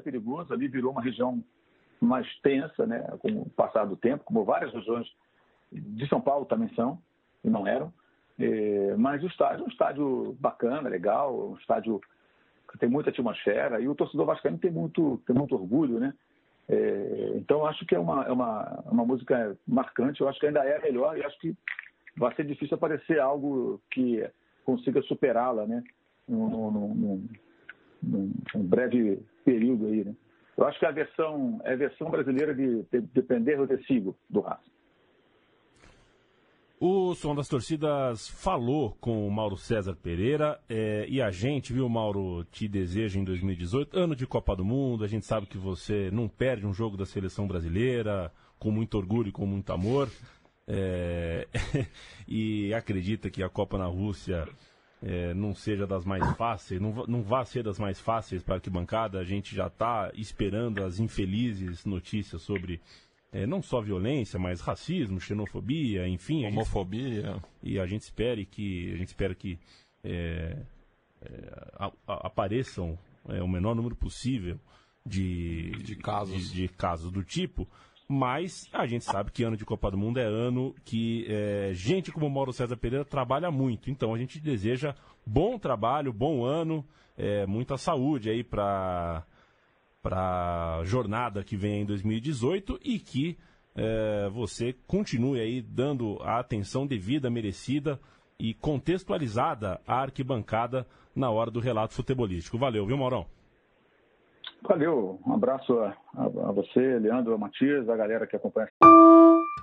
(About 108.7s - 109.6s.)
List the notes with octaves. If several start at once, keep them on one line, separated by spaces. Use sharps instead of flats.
E4 D6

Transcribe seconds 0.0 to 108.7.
perigoso, ali virou uma região mais tensa, né, com o passar do tempo, como várias regiões de São Paulo também são, e não eram. É, mas o estádio é um estádio bacana, legal, um estádio tem muita atmosfera, e o torcedor vascaíno tem muito, tem muito orgulho, né? É, então, acho que é uma, é uma, uma música marcante, eu acho que ainda é melhor, e acho que vai ser difícil aparecer algo que consiga superá-la, né? Num, num, breve período aí, né? Eu acho que a versão, é a versão brasileira de, de Depender do Tecido, do Racing. O Som das Torcidas falou com o Mauro César Pereira é, e a gente, viu, Mauro, te deseja em 2018, ano de Copa do Mundo. A gente sabe que você não perde um jogo da seleção brasileira com muito orgulho e com muito amor. É, e acredita que a Copa na Rússia é, não seja das mais fáceis, não, não vá ser das mais fáceis para a arquibancada. A gente já está esperando as infelizes notícias sobre é, não só violência, mas racismo, xenofobia, enfim. Homofobia. A gente, e a gente espere que, a gente espera que é, é, a, a, apareçam é, o menor número possível de, de casos. De, de, casos do tipo. Mas a gente sabe que ano de Copa do Mundo é ano que é, gente como Mauro César Pereira trabalha muito. Então a gente deseja bom trabalho, bom ano, é, muita saúde aí para para a jornada que vem em 2018 e que é, você continue aí dando a atenção devida, merecida e contextualizada à arquibancada na hora do relato futebolístico. Valeu, viu, Maurão? Valeu, um abraço a, a, a você, Leandro, a Matias, a galera que acompanha a